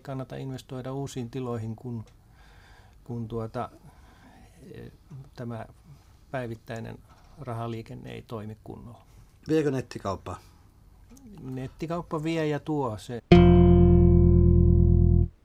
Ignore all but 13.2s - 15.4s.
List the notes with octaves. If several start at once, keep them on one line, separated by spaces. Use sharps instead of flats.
E1 F3